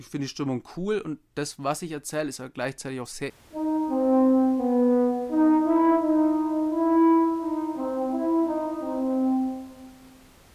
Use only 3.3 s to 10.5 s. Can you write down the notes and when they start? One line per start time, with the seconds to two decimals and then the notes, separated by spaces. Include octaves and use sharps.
3.53 D#4
3.89 C4
4.60 B3
5.30 D#4
5.65 E4
6.01 D#4
6.71 E4
7.41 D#4
7.77 C4
8.13 E4
8.47 D#4
8.82 C4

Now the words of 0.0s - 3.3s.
ich finde die Stimmung cool und das, was ich erzähle, ist ja gleichzeitig auch sehr